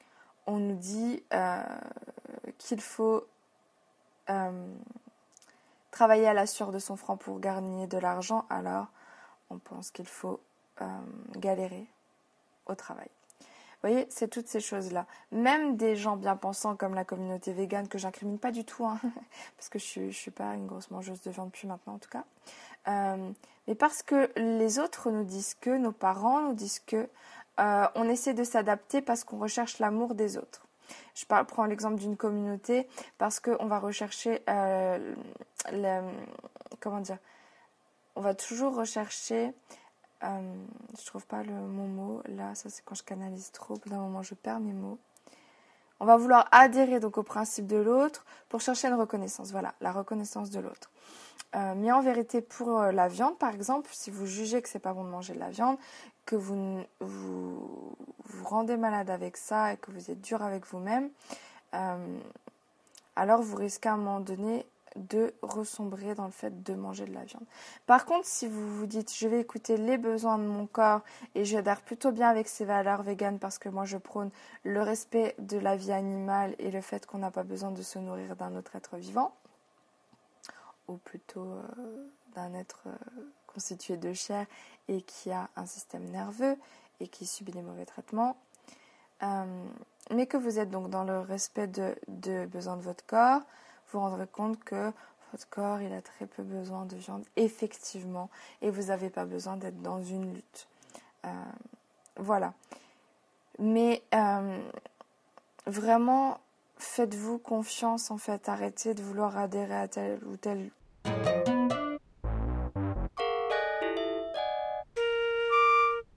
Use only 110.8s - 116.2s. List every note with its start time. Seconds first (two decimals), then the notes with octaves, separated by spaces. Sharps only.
111.05 F#2 A2 G#3
111.24 F#2 F3 D#5
111.46 B3
111.70 D4 E5
112.24 A1
112.47 B1
112.75 G2
112.96 F#1
113.17 G#4 A#4 F5 F#5 C#6 D6
113.50 A4 D5 D#5 G#5 F#6 A#6
113.81 E4 F4 G4 A4
113.97 E5
114.34 D5 D#5 F#5 G#5
114.96 A#4
115.51 D6